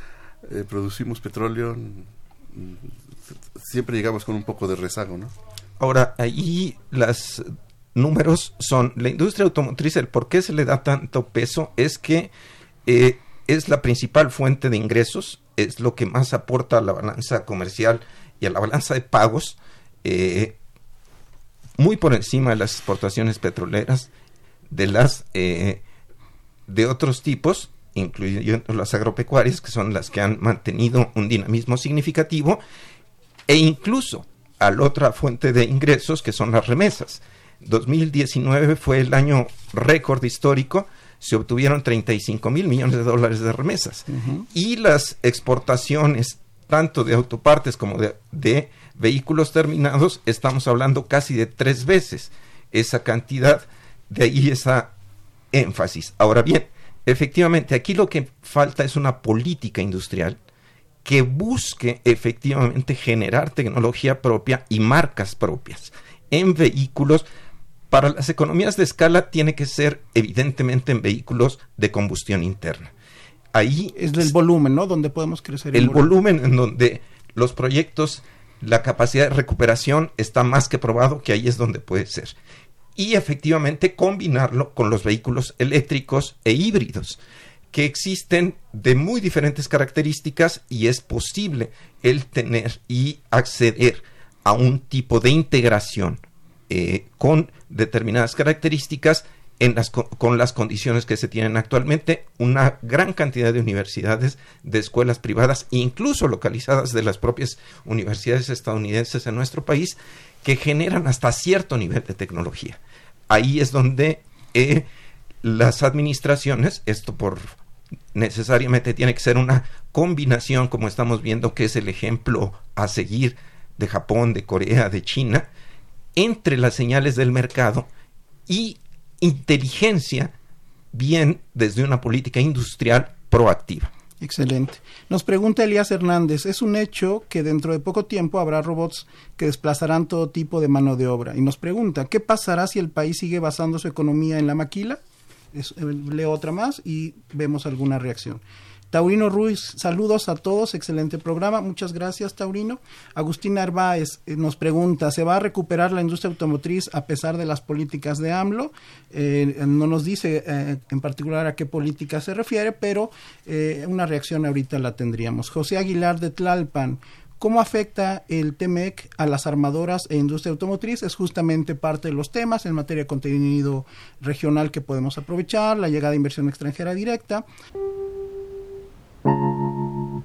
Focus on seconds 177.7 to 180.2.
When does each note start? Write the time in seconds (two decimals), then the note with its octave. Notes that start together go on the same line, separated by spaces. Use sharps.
177.75 G4
179.25 C#3 G#3 F4 A5 A#5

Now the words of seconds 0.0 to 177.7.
eh, producimos petróleo, siempre llegamos con un poco de rezago, ¿no? Ahora, ahí los números son, la industria automotriz, el por qué se le da tanto peso es que eh, es la principal fuente de ingresos, es lo que más aporta a la balanza comercial y a la balanza de pagos, eh, muy por encima de las exportaciones petroleras, de las de otros tipos, incluyendo las agropecuarias, que son las que han mantenido un dinamismo significativo, e incluso a la otra fuente de ingresos, que son las remesas. 2019 fue el año récord histórico, se obtuvieron 35 mil millones de dólares de remesas. Y las exportaciones, tanto de autopartes como de, de, vehículos terminados, estamos hablando casi de tres veces esa cantidad, de ahí esa énfasis. Ahora bien, efectivamente, aquí lo que falta es una política industrial que busque efectivamente generar tecnología propia y marcas propias en vehículos. Para las economías de escala tiene que ser evidentemente en vehículos de combustión interna. Ahí es el volumen, ¿no? Donde podemos crecer. El, volumen en donde los proyectos, la capacidad de recuperación está más que probado que ahí es donde puede ser. Y efectivamente combinarlo con los vehículos eléctricos e híbridos que existen de muy diferentes características y es posible el tener y acceder a un tipo de integración eh, con determinadas características con las condiciones que se tienen actualmente, una gran cantidad de universidades, de escuelas privadas, incluso localizadas de las propias universidades estadounidenses en nuestro país, que generan hasta cierto nivel de tecnología. Ahí es donde eh, las administraciones, esto por necesariamente tiene que ser una combinación, como estamos viendo que es el ejemplo a seguir de Japón, de Corea, de China, entre las señales del mercado y inteligencia, bien desde una política industrial proactiva. Excelente. Nos pregunta Elías Hernández, es un hecho que dentro de poco tiempo habrá robots que desplazarán todo tipo de mano de obra. Y nos pregunta, ¿qué pasará si el país sigue basando su economía en la maquila? Es, eh, leo otra más y vemos alguna reacción. Taurino Ruiz, saludos a todos, excelente programa, muchas gracias Taurino. Agustín Arbaez eh, nos pregunta, ¿se va a recuperar la industria automotriz a pesar de las políticas de AMLO? Eh, no nos dice eh, en particular a qué política se refiere, pero una reacción ahorita la tendríamos. José Aguilar de Tlalpan, ¿Cómo afecta el TEMEC a las armadoras e industria automotriz? Es justamente parte de los temas en materia de contenido regional que podemos aprovechar, la llegada de inversión extranjera directa.